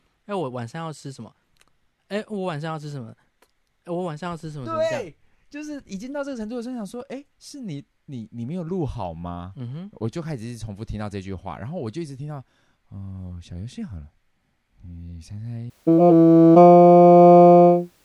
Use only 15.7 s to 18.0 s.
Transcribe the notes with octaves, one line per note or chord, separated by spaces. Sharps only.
E3
F3
E3
F3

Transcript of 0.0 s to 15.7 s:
哎，我晚上要吃什么？哎，我晚上要吃什么？哎，我晚上要吃什么？对，就是已经到这个程度的时候，想说，哎，是你，你，你没有录好吗？嗯哼，我就开始一直重复听到这句话，然后我就一直听到，哦，小游戏好了，你猜猜